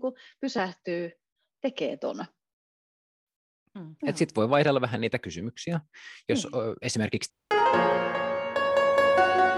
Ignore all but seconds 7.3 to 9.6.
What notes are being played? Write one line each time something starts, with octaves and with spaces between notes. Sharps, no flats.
G#4
A#4
C5
A#2 F3 A#3 C#5
C#5
C#5
C#5
C#5
F#4
F#4